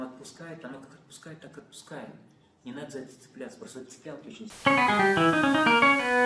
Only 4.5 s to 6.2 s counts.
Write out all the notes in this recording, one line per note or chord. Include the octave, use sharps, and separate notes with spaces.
C#4 C#5
B3 B4
G#3 G#4
G3 G4
E3 E4
D#4
C#4
D#4
A#3 A#4
C#4 C#5
B3 B4